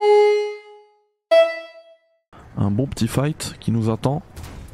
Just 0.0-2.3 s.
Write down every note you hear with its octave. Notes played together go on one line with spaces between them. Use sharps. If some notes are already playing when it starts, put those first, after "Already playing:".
Already playing: G#4
E5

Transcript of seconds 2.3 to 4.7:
un bon petit fight qui nous attend.